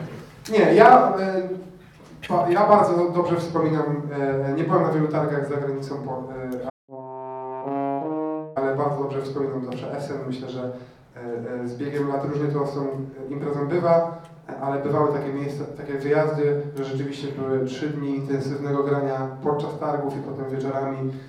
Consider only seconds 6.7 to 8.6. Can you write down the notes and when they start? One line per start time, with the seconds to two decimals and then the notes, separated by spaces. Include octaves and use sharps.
6.90 C3
7.64 C#3
8.01 D#3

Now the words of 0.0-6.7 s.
nie, ja, y, pa, ja bardzo dobrze wspominam, e, nie byłem na wielu targach za granicą, po, e,